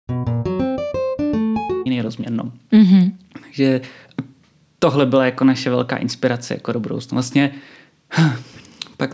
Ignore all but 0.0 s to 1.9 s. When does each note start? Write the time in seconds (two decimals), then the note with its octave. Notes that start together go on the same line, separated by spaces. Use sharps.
0.09 B2
0.27 A#2
0.46 F#3
0.60 C4
0.78 D5
0.94 C5
1.19 D4
1.33 A3
1.56 G#5
1.69 F#4